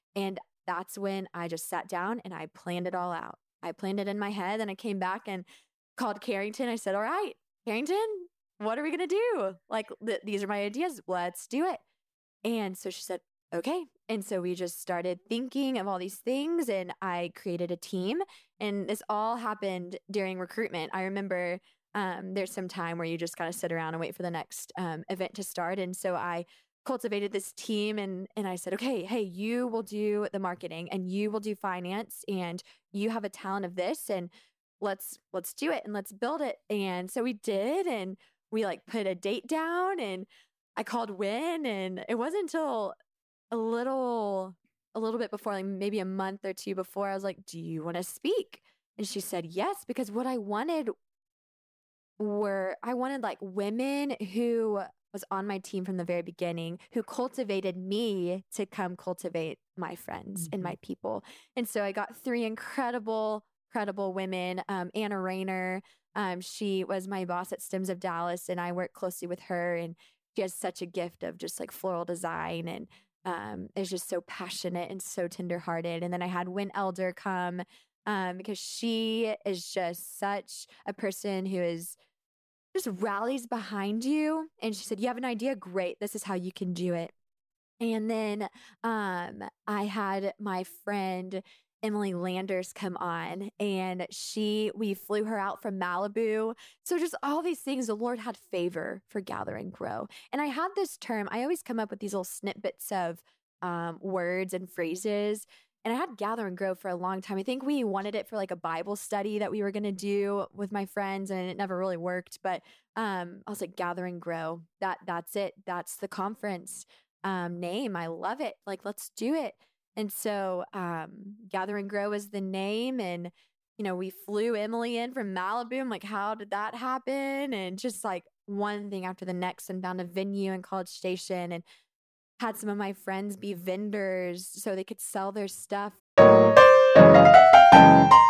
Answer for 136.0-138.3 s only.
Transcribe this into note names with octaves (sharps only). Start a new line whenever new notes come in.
A2 F#3 A#3 C#5 D#5
C5 D5
F#2 C#3 E3 G#3 C#5 D#5
D#5 F5
F5
E5 F#5
F5 G5
F#2 C#3 E3 G#3 G5 A5
A#5 C6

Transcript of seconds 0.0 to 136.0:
And that's when I just sat down and I planned it all out. I planned it in my head and I came back and called Carrington. I said, all right, Carrington, what are we going to do? Like, th- these are my ideas. Let's do it. And so she said, okay. And so we just started thinking of all these things and I created a team. And this all happened during recruitment. I remember um, there's some time where you just kind of sit around and wait for the next um, event to start. And so I cultivated this team and and I said, okay, hey, you will do the marketing and you will do finance and you have a talent of this and let's let's do it and let's build it. And so we did and we like put a date down and I called Win and it wasn't until a little a little bit before like maybe a month or two before I was like, "Do you want to speak?" And she said, "Yes," because what I wanted were I wanted like women who was on my team from the very beginning who cultivated me to come cultivate my friends and my people. And so I got three incredible, incredible women. Um, Anna Rayner, um, she was my boss at Stems of Dallas, and I work closely with her. And she has such a gift of just like floral design and um, is just so passionate and so tenderhearted. And then I had Win Elder come um, because she is just such a person who is just rallies behind you. And she said, You have an idea? Great. This is how you can do it. And then um, I had my friend Emily Landers come on, and she, we flew her out from Malibu. So, just all these things, the Lord had favor for Gather and Grow. And I had this term, I always come up with these little snippets of um, words and phrases. And I had Gather and Grow for a long time. I think we wanted it for like a Bible study that we were going to do with my friends, and it never really worked. But um, I was like, Gather and Grow. That that's it. That's the conference um, name. I love it. Like, let's do it. And so, um, Gather and Grow is the name, and you know, we flew Emily in from Malibu. I'm like, how did that happen? And just like one thing after the next, and found a venue in College Station, and had some of my friends be vendors so they could sell their stuff.